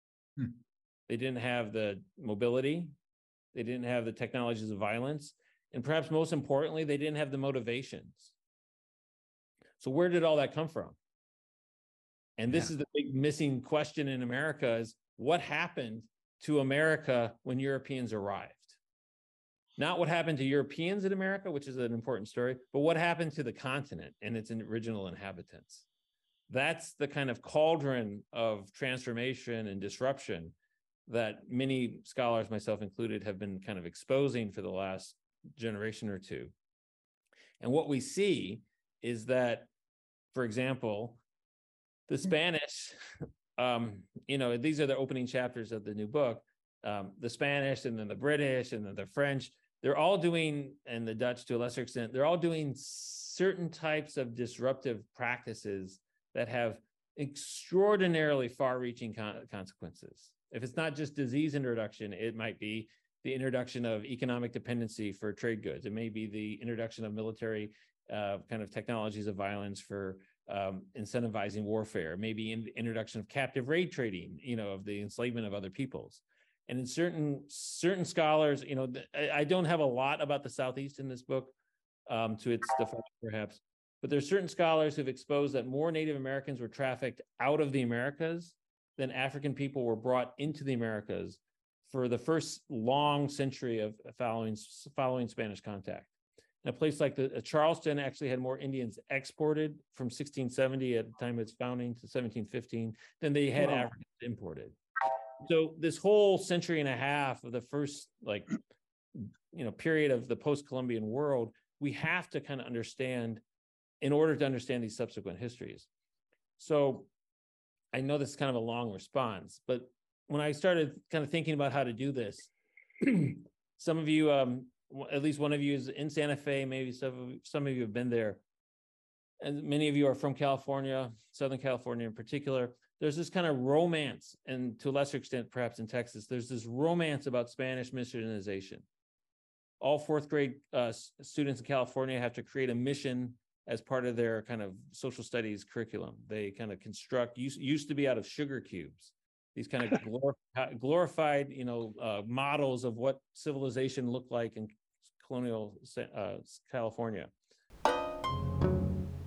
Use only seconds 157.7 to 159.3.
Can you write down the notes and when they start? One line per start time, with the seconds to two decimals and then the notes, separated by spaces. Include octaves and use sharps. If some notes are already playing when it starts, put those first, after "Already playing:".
157.85 F3 C#4 D4 B4 D#5
158.24 F1 C#3 C6
158.61 D2 F#3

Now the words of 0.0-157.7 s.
hmm. They didn't have the mobility. They didn't have the technologies of violence. And perhaps most importantly, they didn't have the motivations. So where did all that come from? And this yeah. is the big missing question in America is what happened to America when Europeans arrived? Not what happened to Europeans in America, which is an important story, but what happened to the continent and its original inhabitants. That's the kind of cauldron of transformation and disruption that many scholars, myself included, have been kind of exposing for the last generation or two. And what we see is that, for example, the Spanish, um, you know, these are the opening chapters of the new book. Um, the Spanish and then the British and then the French, they're all doing, and the Dutch to a lesser extent, they're all doing certain types of disruptive practices that have extraordinarily far reaching con- consequences. If it's not just disease introduction, it might be the introduction of economic dependency for trade goods. It may be the introduction of military uh, kind of technologies of violence for um, incentivizing warfare. Maybe in the introduction of captive raid trading, you know, of the enslavement of other peoples. And in certain certain scholars, you know, I, don't have a lot about the Southeast in this book um, to its defense, perhaps, but there are certain scholars who've exposed that more Native Americans were trafficked out of the Americas than African people were brought into the Americas for the first long century of following following Spanish contact. A place like the uh, Charleston actually had more Indians exported from 1670 at the time of its founding to 1715 than they had wow. Africans imported. So this whole century and a half of the first like you know period of the post-Columbian world, we have to kind of understand in order to understand these subsequent histories. So I know this is kind of a long response, but when I started kind of thinking about how to do this, some of you, um, at least one of you is in Santa Fe, maybe some, some of you have been there. And many of you are from California, Southern California in particular. There's this kind of romance, and to a lesser extent, perhaps in Texas, there's this romance about Spanish missionization. All fourth grade uh, students in California have to create a mission as part of their kind of social studies curriculum. They kind of construct used, used to be out of sugar cubes. These kind of glor- glorified, you know, uh, models of what civilization looked like in colonial uh, California.